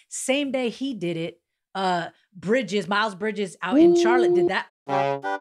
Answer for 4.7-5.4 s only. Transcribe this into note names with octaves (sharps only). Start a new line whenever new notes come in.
C#3 G3 C#4 G4
D4 G4 B4